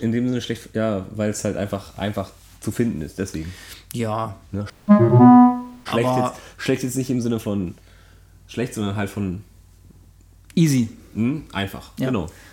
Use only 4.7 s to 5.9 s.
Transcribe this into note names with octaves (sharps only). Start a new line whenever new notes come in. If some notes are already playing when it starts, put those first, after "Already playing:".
G#3
A#2
B2
B3